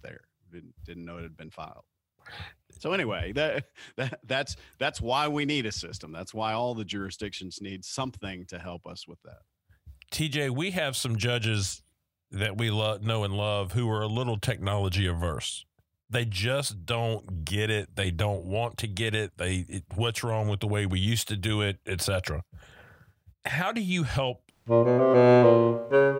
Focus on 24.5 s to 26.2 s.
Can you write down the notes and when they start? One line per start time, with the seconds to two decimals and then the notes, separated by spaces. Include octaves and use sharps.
24.69 A#2
24.85 B2
24.99 C3
25.14 B2
25.44 A#2
25.92 C#3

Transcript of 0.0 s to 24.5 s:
there didn't, didn't know it had been filed so anyway, that, that that's that's why we need a system. That's why all the jurisdictions need something to help us with that. TJ, we have some judges that we lo- know and love who are a little technology averse. They just don't get it. They don't want to get it. They it, what's wrong with the way we used to do it, etc. How do you help